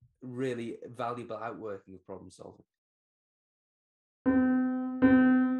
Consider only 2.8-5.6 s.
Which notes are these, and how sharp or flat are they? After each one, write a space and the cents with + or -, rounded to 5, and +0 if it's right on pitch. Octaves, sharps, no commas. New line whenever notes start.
C4 -40
C4 -40